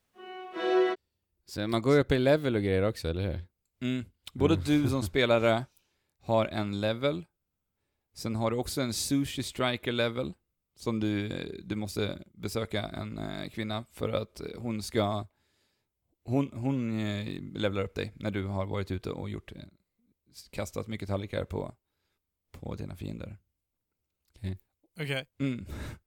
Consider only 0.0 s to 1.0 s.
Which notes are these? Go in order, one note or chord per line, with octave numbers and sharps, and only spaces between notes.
F#4
E4 F#4 B4 E5